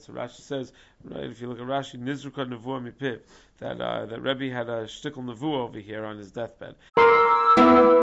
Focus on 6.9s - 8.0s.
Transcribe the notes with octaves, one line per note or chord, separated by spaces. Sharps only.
A#4 G#5 C6 D6 E6
B3 E4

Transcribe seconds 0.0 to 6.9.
So Rashi says, right, if you look at Rashi, Nizruka Nevuah Mipiv, that, uh, that Rebbe had a shtickle Nevuah over here on his deathbed.